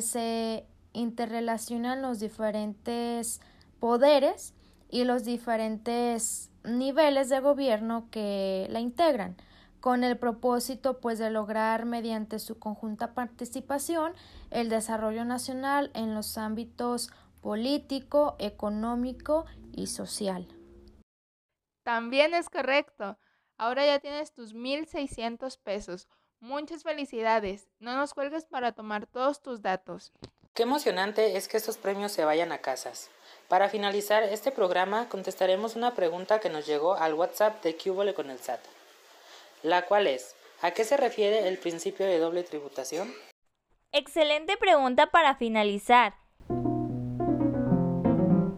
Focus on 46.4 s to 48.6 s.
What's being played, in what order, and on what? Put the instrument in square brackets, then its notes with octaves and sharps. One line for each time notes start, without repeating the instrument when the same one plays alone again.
[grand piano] B2 F4
D#4 F4
B2
F4
B2 D4 E4
C#4 D#4
B3 C#4
C3 F3
A2 E3 A#3 C4
F#3
F3 G3